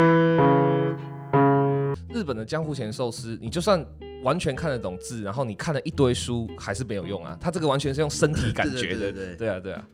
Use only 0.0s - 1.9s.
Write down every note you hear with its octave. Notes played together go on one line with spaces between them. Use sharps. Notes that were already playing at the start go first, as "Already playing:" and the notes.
Already playing: E3
C#3
C#3